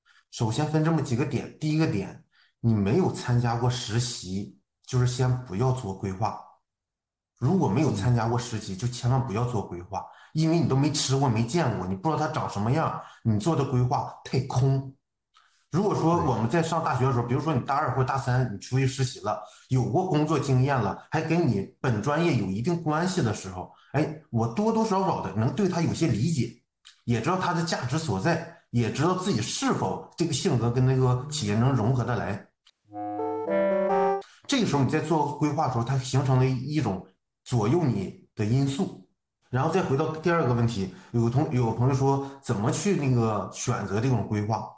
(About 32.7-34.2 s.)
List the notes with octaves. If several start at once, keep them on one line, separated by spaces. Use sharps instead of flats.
G#2
A4
E3 G3
F#3
F#3 G4